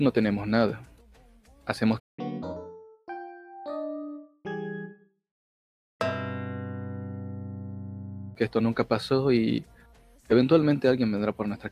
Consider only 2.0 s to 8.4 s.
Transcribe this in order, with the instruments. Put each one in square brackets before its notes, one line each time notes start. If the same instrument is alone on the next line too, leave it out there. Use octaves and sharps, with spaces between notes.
[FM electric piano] D3 F#3 A#3 B3 F#4
F2 C#4 D#4 A#4 B4
A4
F4 G5
D4 D5 D#5
E3 G3 G4 G#4 G#6
[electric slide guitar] G2 C4 [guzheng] B2 [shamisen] E5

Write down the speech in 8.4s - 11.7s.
que esto nunca pasó y eventualmente alguien vendrá por nuestras